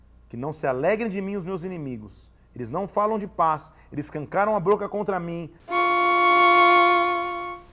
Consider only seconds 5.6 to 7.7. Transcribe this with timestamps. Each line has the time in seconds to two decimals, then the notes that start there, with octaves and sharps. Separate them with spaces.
5.70 F4 C#6